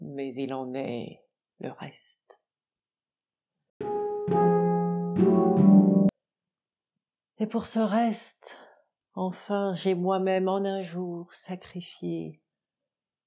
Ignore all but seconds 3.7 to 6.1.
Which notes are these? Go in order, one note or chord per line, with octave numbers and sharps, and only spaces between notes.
G#4
F3 G#4
F#3 A3 E4 F#4 G4
D#3 F3 G3 D4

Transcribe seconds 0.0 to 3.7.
mais il en est le reste.